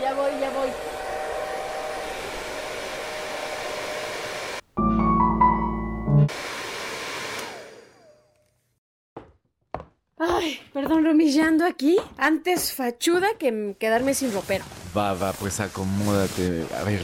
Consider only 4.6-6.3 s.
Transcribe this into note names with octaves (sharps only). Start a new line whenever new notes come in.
A1 A2 F#3 D6
C#6
B5
B5
D3 G#3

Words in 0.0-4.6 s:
ya voy, ya voy.